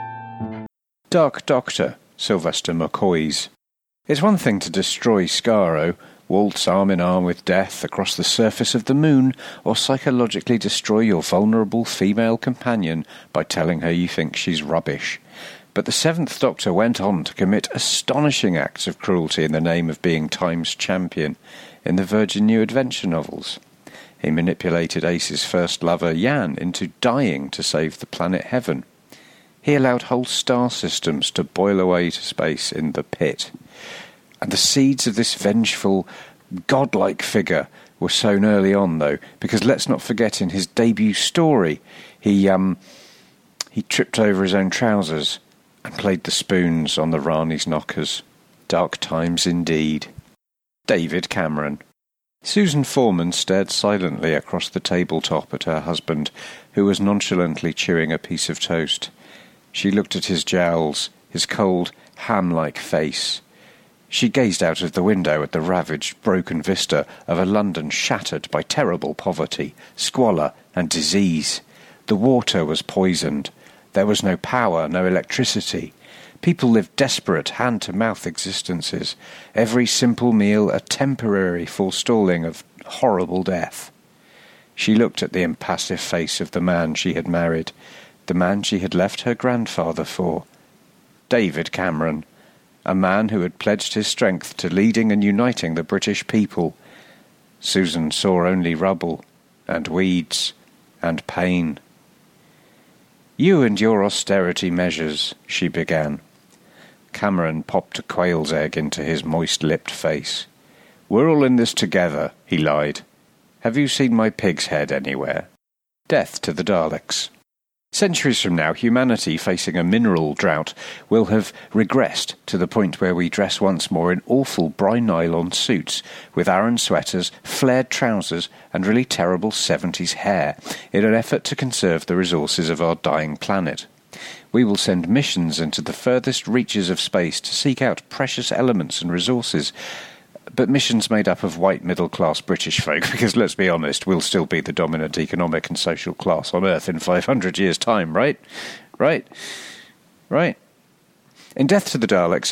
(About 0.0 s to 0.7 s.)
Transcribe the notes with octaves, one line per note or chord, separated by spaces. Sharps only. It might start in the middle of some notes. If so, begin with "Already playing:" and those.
Already playing: A#2 G5 A5
A2